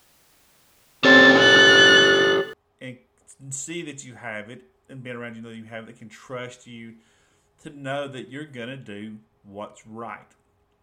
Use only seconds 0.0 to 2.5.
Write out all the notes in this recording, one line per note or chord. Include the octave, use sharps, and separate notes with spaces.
C4 G4 A4 C#5 A6
F#6 A6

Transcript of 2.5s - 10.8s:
and see that you have it and being around you know you have it, that can trust you to know that you're going to do what's right.